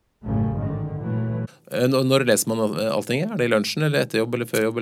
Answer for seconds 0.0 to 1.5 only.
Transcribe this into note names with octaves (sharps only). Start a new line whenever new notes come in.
A1 F#2 A2 C#3 A3
G#2 D3 D#3
A#2 E3 F#3 A3